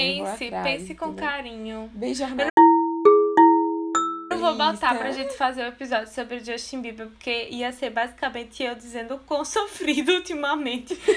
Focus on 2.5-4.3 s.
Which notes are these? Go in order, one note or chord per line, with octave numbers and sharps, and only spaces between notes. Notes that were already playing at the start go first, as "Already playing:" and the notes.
E4
G#4
E4
E6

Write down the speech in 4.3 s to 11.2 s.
não vou botar pra gente fazer o episódio sobre o Justin Bieber, porque ia ser basicamente eu dizendo o quão sofrido ultimamente